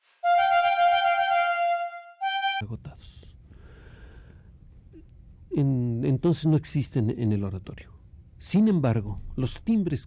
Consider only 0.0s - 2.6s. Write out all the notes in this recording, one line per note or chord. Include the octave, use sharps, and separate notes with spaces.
F5
G5
F5
G5
F5
G5
F5
G5
F5
G5
G5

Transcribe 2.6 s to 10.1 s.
agotados. entonces no existen en el oratorio. Sin embargo, los timbres